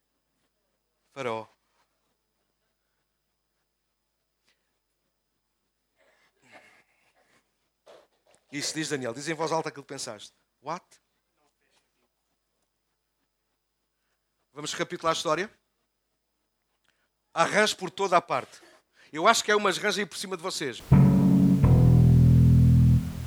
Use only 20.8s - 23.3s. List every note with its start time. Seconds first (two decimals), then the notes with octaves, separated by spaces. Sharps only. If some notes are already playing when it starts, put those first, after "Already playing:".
20.92 C#3 F#3 G3 A3
21.63 E1